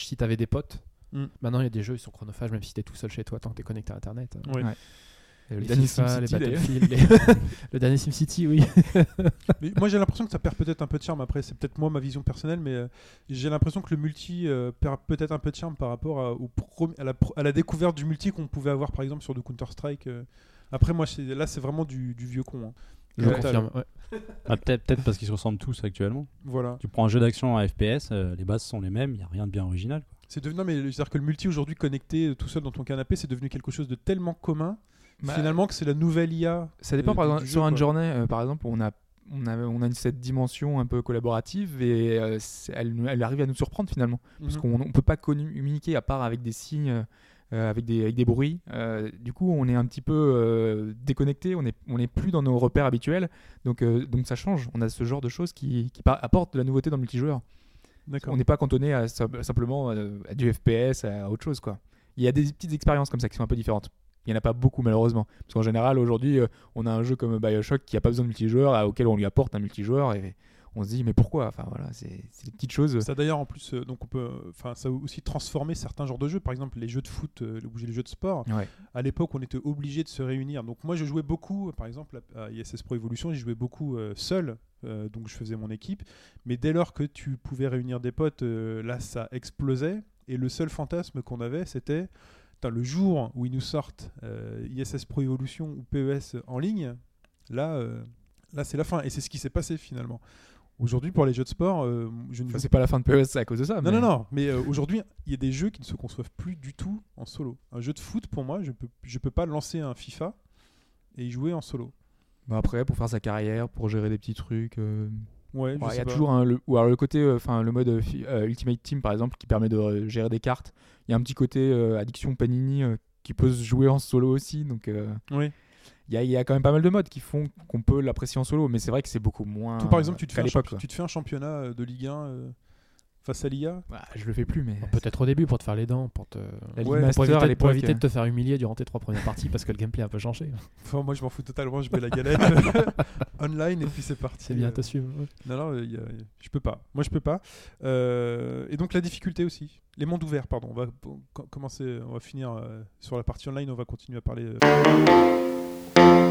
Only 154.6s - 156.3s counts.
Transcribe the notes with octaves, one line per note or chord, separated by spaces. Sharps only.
D2 D3
D#2 D#3
F2 F3
F2 F3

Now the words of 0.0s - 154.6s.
Si t'avais des potes, Mm. maintenant il y a des jeux qui sont chronophages même si t'es tout seul chez toi tant que t'es connecté à Internet. ouais. Et le Les dernier FIFA, les SimCity, d'ailleurs. Battlefield, les- le dernier SimCity, oui. Mais moi j'ai l'impression que ça perd peut-être un peu de charme. Après, c'est peut-être moi ma vision personnelle, mais euh, j'ai l'impression que le multi euh, perd peut-être un peu de charme par rapport à, au pro- à, la, pro- à la découverte du multi qu'on pouvait avoir par exemple sur du Counter Strike. Après, moi là c'est vraiment du, du vieux con. hein. Je Ouais, confirme. ouais. Ah, peut-être peut-être parce qu'ils se ressemblent tous actuellement. Voilà. Tu prends un jeu d'action à FPS, euh, les bases sont les mêmes, il n'y a rien de bien original. quoi. C'est devenu non mais c'est-à-dire que le multi aujourd'hui connecté euh, tout seul dans ton canapé, c'est devenu quelque chose de tellement commun Bah, finalement que c'est la nouvelle IA. Ça dépend, par exemple, sur jeu, un quoi. journée, euh, par exemple, on a, on a, on a une- cette dimension un peu collaborative et euh, elle, elle arrive à nous surprendre finalement. Parce Mhm. qu'on ne peut pas communiquer à part avec des signes, euh, avec, des, avec des bruits. Euh, du coup, on est un petit peu déconnecté, on n'est on est plus dans nos repères habituels. Donc, donc ça change. On a ce genre de choses qui, qui apportent de la nouveauté dans le multijoueur. On n'est pas cantonné à, sim- simplement à du FPS, à autre chose. quoi. Il y a des petites expériences comme ça qui sont un peu différentes. Il n'y en a pas beaucoup malheureusement. Parce qu'en général, aujourd'hui, euh, on a un jeu comme Bioshock qui n'a pas besoin de multijoueur, auquel on lui apporte un multijoueur et on se dit mais pourquoi? Enfin voilà, c'est des petites choses. Ça d'ailleurs en plus, euh, donc on peut, enfin ça a aussi transformé certains genres de jeux. Par exemple, les jeux de foot euh, les jeux de sport. Ouais. À l'époque, on était obligé de se réunir. Donc moi, je jouais beaucoup, par exemple à ISS Pro Evolution, j'y jouais beaucoup euh, seul. donc je faisais mon équipe. Mais dès lors que tu pouvais réunir des potes, là ça explosait. Et le seul fantasme qu'on avait, c'était le jour où ils nous sortent euh, ISS Pro Evolution ou PES en ligne. Là, euh, là c'est la fin. Et c'est ce qui s'est passé finalement. Aujourd'hui, pour les jeux de sport, euh, je ne Enfin, c'est pas la fin de PES c'est à cause de ça. non, mais- non, non, mais euh, aujourd'hui, il y a des jeux qui ne se conçoivent plus du tout en solo. Un jeu de foot, pour moi, je peux, je peux pas lancer un FIFA et y jouer en solo. Bah, après, pour faire sa carrière, pour gérer des petits trucs. euh, Ouais, je ouais, Il y a pas. toujours un, le, ou alors le côté, euh, enfin le mode euh, euh, Ultimate Team par exemple, qui permet de euh, gérer des cartes. Il y a un petit côté euh, addiction Panini euh, qui peut se jouer en solo aussi. Donc euh, Oui. il y, a, il y a quand même pas mal de modes qui font qu'on peut l'apprécier en solo, mais c'est vrai que c'est beaucoup moins. Toi, par exemple, tu te, fais un tu te fais un championnat de Ligue 1 euh, face à l'IA Bah, je le fais plus, mais Peut-être au début pour te faire les dents, pour te. la Ouais, Master pour éviter, à pour l'époque. éviter de te faire humilier durant tes trois premières parties parce que le gameplay a un peu changé. Enfin, moi, je m'en fous totalement, je mets la galette online et puis c'est parti. C'est bien, Euh, t'assumes. ouais. Non, non, il y a- je peux pas. Moi, je peux pas. Euh, et donc, la difficulté aussi. Les mondes ouverts, pardon. On va commencer, on va finir euh, sur la partie online, on va continuer à parler euh,